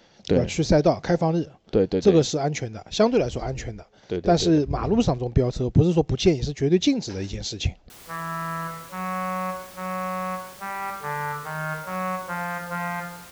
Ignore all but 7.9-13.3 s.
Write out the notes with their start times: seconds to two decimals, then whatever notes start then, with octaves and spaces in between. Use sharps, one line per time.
8.08 E3
8.91 F#3
9.76 F#3
10.60 G3
11.02 D3
11.44 D#3
11.86 F#3
12.28 F3
12.70 F3